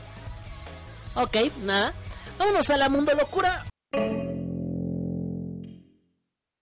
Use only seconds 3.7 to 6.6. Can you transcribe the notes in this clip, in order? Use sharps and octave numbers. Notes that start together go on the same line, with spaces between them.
F1 A3 C#4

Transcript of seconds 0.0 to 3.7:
Ok, nada. Vámonos a la mundo locura.